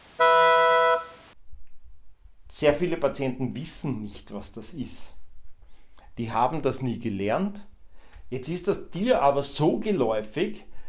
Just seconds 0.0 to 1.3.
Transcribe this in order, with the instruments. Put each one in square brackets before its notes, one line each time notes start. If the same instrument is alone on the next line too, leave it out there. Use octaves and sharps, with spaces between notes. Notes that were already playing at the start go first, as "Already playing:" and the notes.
[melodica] B4 E5